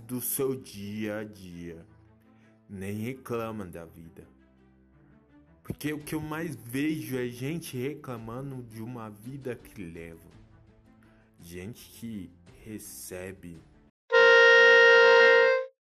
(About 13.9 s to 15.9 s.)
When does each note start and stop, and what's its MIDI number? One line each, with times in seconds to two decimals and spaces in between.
14.13 15.61 70
14.13 15.61 72